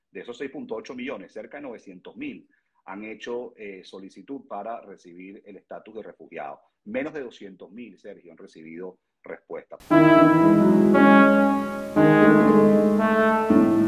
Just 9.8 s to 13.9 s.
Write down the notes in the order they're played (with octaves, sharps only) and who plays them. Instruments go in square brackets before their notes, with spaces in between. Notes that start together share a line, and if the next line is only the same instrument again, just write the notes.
[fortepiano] D#3 [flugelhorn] E4
[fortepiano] E3
G#3
F#3
G#3
[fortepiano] G#3 [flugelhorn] C#4
[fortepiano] D#3 [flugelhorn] G#3
[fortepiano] A3
A3
G#3
[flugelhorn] A3
[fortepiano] A2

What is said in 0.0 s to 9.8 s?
De esos 6.8 millones, cerca de 900 mil han hecho solicitud para recibir el estatus de refugiado. Menos de 200 mil, Sergio, han recibido respuesta.